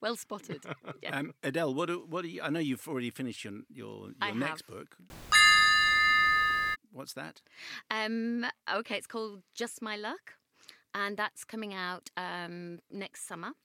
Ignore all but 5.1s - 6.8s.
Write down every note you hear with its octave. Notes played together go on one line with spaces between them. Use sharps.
D#6 G#6 A6 C7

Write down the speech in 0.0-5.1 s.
Well spotted. Yeah. Um, Adele, what do, what do you? I know you've already finished your your, your next have. book.